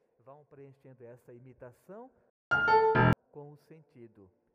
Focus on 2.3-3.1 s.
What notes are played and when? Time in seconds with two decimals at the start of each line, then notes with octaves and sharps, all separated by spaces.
2.51 F6
2.68 A4
2.95 E1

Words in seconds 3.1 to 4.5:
com o sentido.